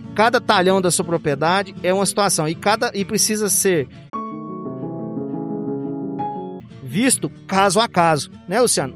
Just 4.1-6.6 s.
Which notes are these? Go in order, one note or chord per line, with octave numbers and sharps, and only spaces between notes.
A3 C#6
D#3
F#3
C3
E3
A3
C#3
E3
G#3
C#3
E3
G3
C#3 G#5
F#3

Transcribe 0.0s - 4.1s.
cada talhão da sua propriedade é uma situação e cada e precisa ser